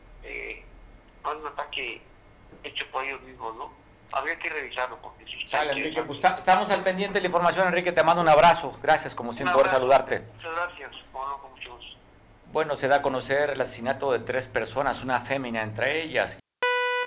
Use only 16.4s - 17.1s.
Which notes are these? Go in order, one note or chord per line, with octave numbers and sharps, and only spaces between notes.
B4